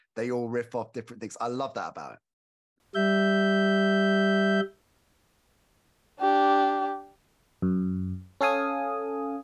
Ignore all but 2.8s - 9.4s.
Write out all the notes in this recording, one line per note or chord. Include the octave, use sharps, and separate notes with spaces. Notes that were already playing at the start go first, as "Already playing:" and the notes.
G3 E5 G6
D4 G4
F#2
C#4 A4 F5 G#5 D#6